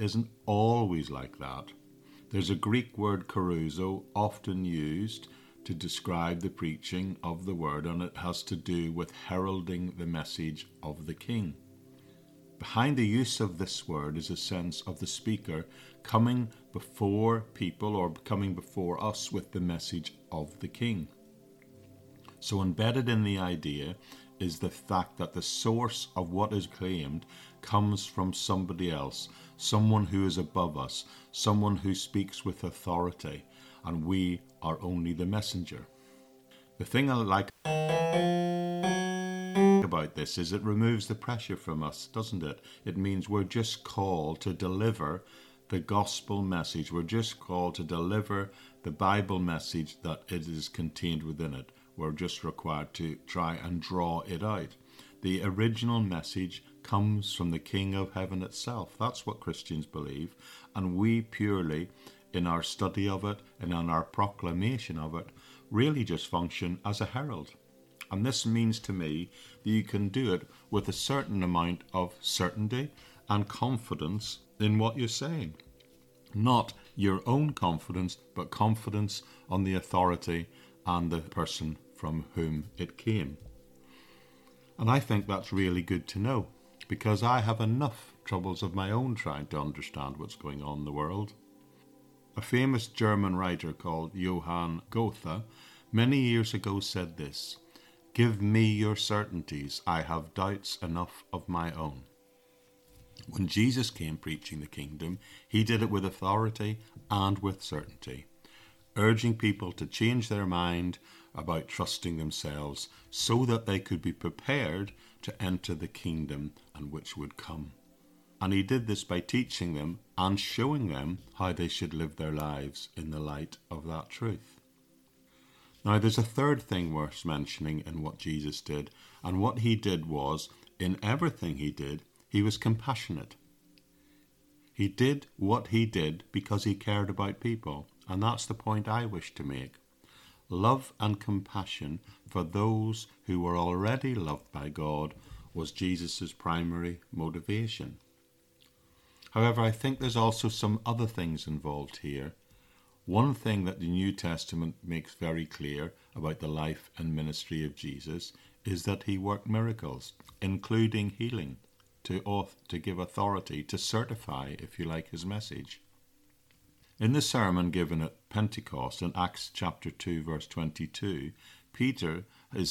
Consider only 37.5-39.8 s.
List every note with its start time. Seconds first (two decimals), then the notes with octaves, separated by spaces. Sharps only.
37.65 D#3
37.89 E3
38.13 F3
38.83 F#3
39.55 G3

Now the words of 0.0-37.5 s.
isn't always like that. There's a Greek word kerusso often used to describe the preaching of the word, and it has to do with heralding the message of the king. Behind the use of this word is a sense of the speaker coming before people or coming before us with the message of the king. So, embedded in the idea is the fact that the source of what is claimed comes from somebody else, someone who is above us, someone who speaks with authority, and we are only the messenger. The thing I like